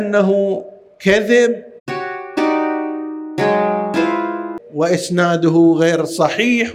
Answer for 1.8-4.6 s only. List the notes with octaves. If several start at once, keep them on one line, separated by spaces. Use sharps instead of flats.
F#4 G4 C#5
D#4 F#4 G4 D5
F#3 G#3 G#4 G5
E4 F4 B4 C5